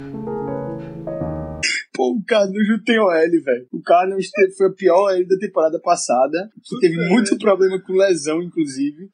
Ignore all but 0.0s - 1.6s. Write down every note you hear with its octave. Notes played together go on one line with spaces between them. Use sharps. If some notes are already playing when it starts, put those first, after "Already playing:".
Already playing: C#3
A3
G#4 A#4
C#3
B4 C#5
E3
E3
C#5 D#5
D#2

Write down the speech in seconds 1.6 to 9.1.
Pô, o não tem OL, velho. O teve- foi a pior OL da temporada passada, que teve muito problema com lesão, inclusive,